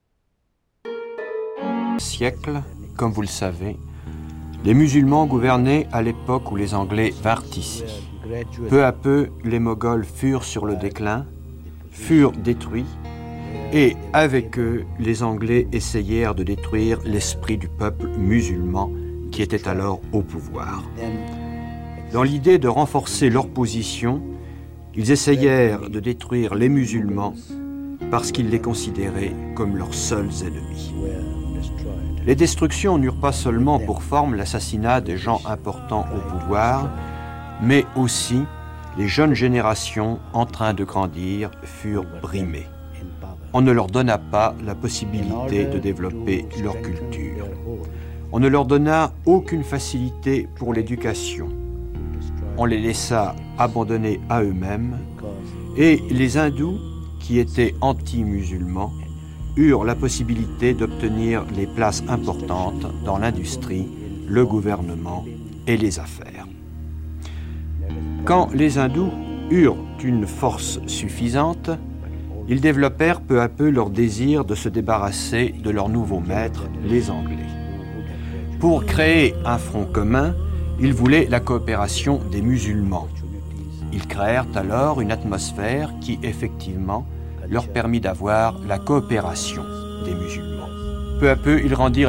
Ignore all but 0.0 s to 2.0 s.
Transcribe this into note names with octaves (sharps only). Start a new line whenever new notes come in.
A#4
A4 B4 D#5
F#3 A#3 C#4